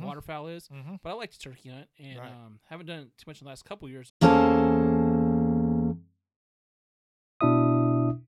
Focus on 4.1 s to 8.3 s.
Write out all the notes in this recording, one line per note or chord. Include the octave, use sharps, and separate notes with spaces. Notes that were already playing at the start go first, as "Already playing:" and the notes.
E2 A#3 C#4 A4 C5 A5
B2 D4 E4 E5 D#6